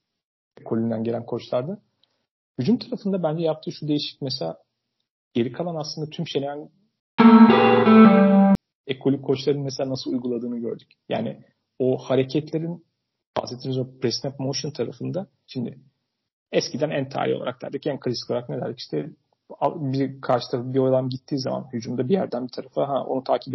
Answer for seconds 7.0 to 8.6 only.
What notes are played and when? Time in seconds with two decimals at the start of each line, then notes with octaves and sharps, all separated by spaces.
7.20 A3 A#3
7.48 A#2 G4 G#4 B4
7.86 A3
8.05 G3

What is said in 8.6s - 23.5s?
ekolü koçların mesela nasıl uyguladığını gördük. Yani o hareketlerin bahsettiğimiz o press motion tarafında şimdi eskiden en tarihi olarak derdik en klasik olarak ne derdik işte bir karşı tarafı bir adam gittiği zaman hücumda bir yerden bir tarafa ha onu takip